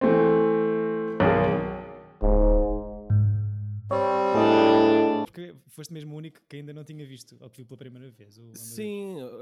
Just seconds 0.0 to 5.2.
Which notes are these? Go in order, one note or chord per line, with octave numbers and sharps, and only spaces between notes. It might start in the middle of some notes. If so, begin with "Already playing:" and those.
E3 A3 C4
B1 D#3 G#4
D#1 G#2
G#2
G3 C4 C#5
A2 D4 G#4 D#5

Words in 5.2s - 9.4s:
porque foste mesmo o único que ainda não tinha visto, ou que viu pela primeira vez. Sim,